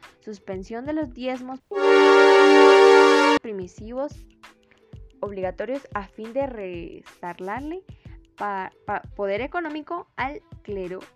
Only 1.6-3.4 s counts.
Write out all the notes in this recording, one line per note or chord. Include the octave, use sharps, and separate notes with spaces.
D4 G4 A#4 C#5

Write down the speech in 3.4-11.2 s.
primitivos obligatorios a fin de restarlarle poder económico al clero